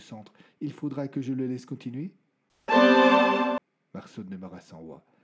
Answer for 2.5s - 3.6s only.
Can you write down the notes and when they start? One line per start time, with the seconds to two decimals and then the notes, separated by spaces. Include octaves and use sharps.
2.71 G3 B3 C4 C5 D5 A5